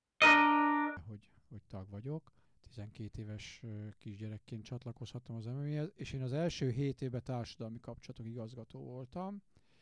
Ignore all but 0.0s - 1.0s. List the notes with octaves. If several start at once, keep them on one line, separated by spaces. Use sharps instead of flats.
D4 A#4 D#5